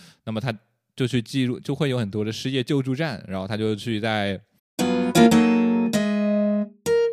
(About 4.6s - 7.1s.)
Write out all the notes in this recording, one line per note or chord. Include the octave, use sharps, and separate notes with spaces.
G2 F#3 B3 F4
A#3 D4 E4 F4 C#5
F#3 A#3 D#4 G#4 A4
G#3 D#5 E5
A#4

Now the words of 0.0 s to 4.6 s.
那么他就去记录，就会有很多的失业救助站，然后他就去在